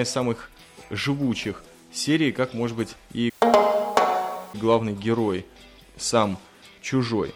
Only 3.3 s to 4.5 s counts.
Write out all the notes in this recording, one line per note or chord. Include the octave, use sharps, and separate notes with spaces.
A#3
G#3
F#3